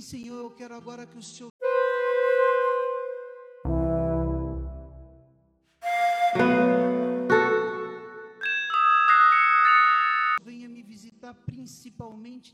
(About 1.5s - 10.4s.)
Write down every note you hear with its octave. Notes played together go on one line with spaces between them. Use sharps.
B4 C5
C2 E3
F5
F#3 A3 B3
F#4 A4
G6 G#6 E7
D#6 E6
D#6 F#6 A#6 C7
C#7
A6 C#7 F7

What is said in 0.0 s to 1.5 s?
Senhor, eu quero agora que o Senhor